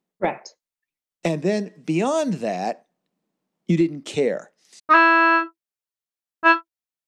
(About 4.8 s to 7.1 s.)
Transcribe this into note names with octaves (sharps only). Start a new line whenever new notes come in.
D#4
E4
E4